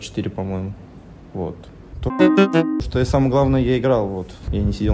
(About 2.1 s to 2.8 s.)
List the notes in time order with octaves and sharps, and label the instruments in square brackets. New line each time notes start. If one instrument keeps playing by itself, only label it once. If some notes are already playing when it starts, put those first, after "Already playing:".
Already playing: [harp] C4
[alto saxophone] F#3 [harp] D#4
[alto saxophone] G3
E3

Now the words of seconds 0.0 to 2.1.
четыре, по-моему. Вот. То,